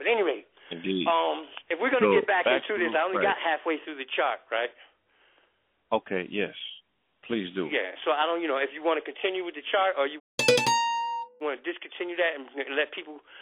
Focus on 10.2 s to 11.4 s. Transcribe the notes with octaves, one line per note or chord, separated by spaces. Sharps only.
A5
B4
A5
A#5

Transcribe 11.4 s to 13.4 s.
want to discontinue that and let people,